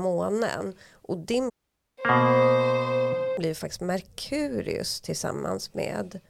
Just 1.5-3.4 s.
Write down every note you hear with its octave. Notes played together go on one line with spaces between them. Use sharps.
B2 A#3 C5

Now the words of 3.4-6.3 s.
blir faktiskt Merkurius tillsammans med